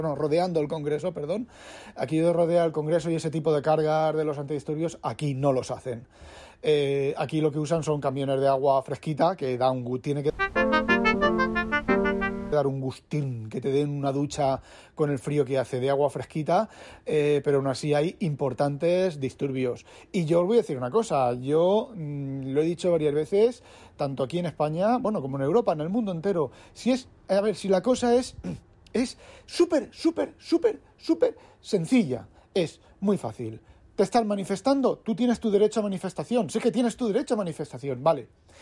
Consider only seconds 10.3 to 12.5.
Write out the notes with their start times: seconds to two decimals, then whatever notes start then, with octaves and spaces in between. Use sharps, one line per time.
10.39 G4
10.56 A3 C4 F4
10.72 D#4
10.89 G3 A#3 F4
11.05 A4
11.13 G3
11.22 F3 A3 D5
11.39 C5
11.56 F4
11.72 D4
11.88 G3 A#3 C4
12.04 D4
12.21 G4